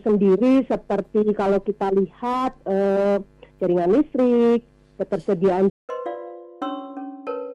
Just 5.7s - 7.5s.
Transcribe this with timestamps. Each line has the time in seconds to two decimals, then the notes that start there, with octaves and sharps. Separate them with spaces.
5.89 B4 C5 D#5 C6
6.06 F4 D5 F5
6.62 C#4 D4 C#5 C6 C#6 E6
6.97 C#4
7.27 A#4 B4 C#5 A5